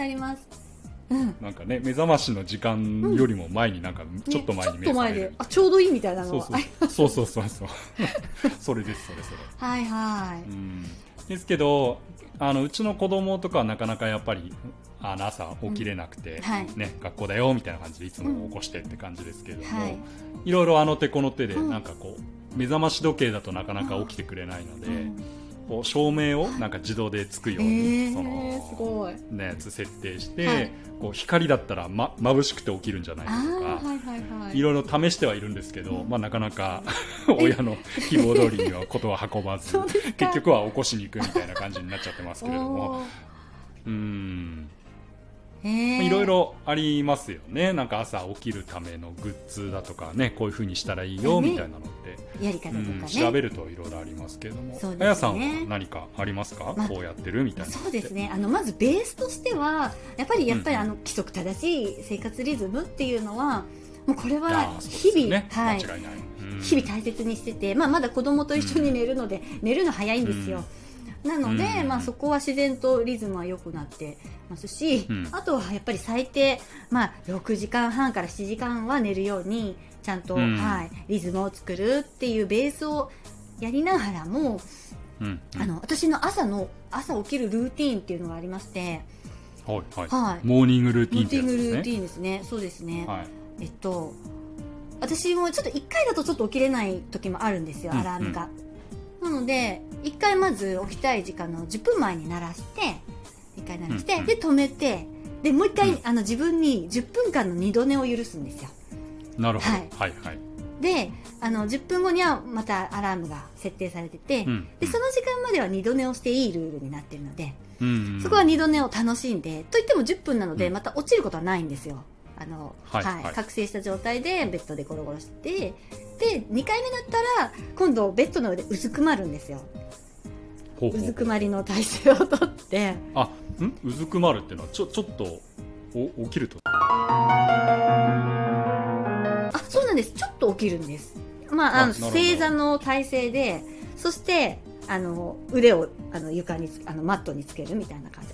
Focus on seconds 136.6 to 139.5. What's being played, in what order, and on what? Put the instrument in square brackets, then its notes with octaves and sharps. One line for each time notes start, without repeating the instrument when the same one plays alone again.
[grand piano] F6
D#6
C#6
A#3 B5
B2 A#5
B2 F#5
A#3 F5
A#3 F5
B2
B2
A#3
A#2
B3
A#2
G#3
A#2 D#5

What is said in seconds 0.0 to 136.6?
あります。なんかね目覚ましの時間よりも前になんかちょっと前に目覚める。で、あ、ちょうどいいみたいなのそうは。そうそう。そうそうそう。それですそれそれ。はいはい。うん。ですけどあのうちの子供とかはなかなかやっぱりあの朝起きれなくて、うんはい。ね、学校だよみたいな感じでいつも起こしてって感じですけれども、はい。い、ろいろあの手この手でうんなんかこう目覚まし時計だとなかなか起きてくれないので、うんこう照明をなんか自動でつくようへに、そー、すのごい。ね、やつ設定して、はい。こう光だったら、ま、眩しくて起きるんじゃないあか。とか、ー、はいはいはい。いろいろ試してはいるんですけど、まあ、なかなか親の希望通りにはことは運ばず結局は起こしに行くみたいな感じになっちゃってますけれども。うんいろいろありますよね。なんか朝起きるためのグッズだとかねこういう風にしたらいいよね。みたいなのって、やり方とかうんね。調べるといろいろありますけれども、ね。あやさんは何かありますか、まあこうやってるみたいな。そうですね。あのまずベースとしてはやっぱりやっぱりうんあの規則正しい生活リズムっていうのはもうこれあは日々、ね。はい。間違い日々大切にしてて、まあ、まだ子供と一緒に寝るので、寝るの早いんですよ、なので、うんまあ、そこは自然とリズムは良くなってますし、うん。あとはやっぱり最低、まあ、6時間半から7時間は寝るようにちゃんと、うん。はい、リズムを作るっていうベースをやりながらも、うんうん。あの私の朝の朝起きるルーティーンっていうのがありまして、はいはい。はい。モーニングルーティングンってやつですね。ルーティーンですね。そうですね。はい。えっと、私もちょっと1回だとちょっと起きれない時もあるんですよ、うん。アラームが。なので、1回まず起きたい時間の10分前に鳴らして、1回鳴らして、うんうんで、止めて、で、もう1回、うん。あの自分に10分間の二度寝を許すんですよ。なるほど、はい。はいはい。で、あの、10分後にはまたアラームが設定されてて、うんで、その時間までは二度寝をしていいルールになってるので、うんそこは二度寝を楽しんで、といっても10分なので、うん。また落ちることはないんですよ。あの、はい。はい。覚醒した状態でベッドでゴロゴロして、で、2回目だったら、今度ベッドの上でうずくまるんですよ。ほうほううずくまりの体勢をとって、あん？うずくまるっていうのはちょちょっとお起きると？